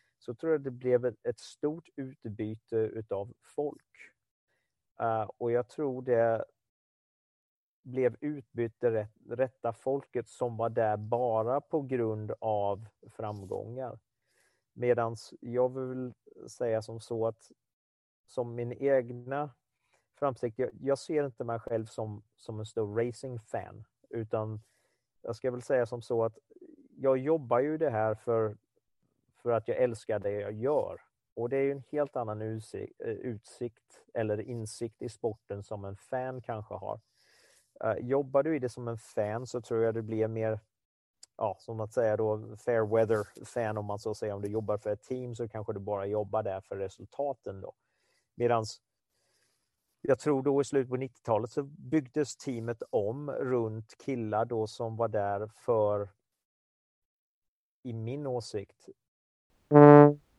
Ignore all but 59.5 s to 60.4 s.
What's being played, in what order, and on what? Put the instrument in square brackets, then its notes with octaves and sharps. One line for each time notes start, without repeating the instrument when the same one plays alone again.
[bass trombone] D3